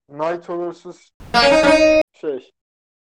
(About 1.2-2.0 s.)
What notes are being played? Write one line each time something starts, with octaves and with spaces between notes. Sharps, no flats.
A#3
C#4
D#4
C#4
D#4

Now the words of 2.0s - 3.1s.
şey